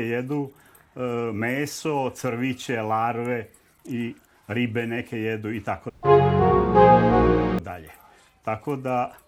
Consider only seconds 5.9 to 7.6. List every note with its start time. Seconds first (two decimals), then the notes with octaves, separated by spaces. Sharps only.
6.04 F#2 C#3 F#3 F4 G#4
6.39 C2 A#2 F3 F#4 A#4
6.74 A#2 F3 A#3 D#4 G#4 C5
7.10 A#1 A#2 F#3 A#3 D#4 F#4 A#4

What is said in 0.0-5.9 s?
jedu e, meso, crviće, larve i ribe neke jedu i tako